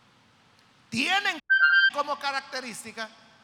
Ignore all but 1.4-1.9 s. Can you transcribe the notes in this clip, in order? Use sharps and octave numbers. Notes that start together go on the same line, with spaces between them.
G6
F6
G6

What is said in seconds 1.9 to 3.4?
como característica